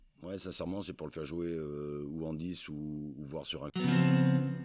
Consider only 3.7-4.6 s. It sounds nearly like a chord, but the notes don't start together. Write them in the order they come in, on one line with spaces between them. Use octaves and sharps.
F#3 B3 C#3 F3 C4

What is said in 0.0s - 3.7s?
Ouais, sincèrement, c'est pour le faire jouer euh, ou en 10 ou, voir sur un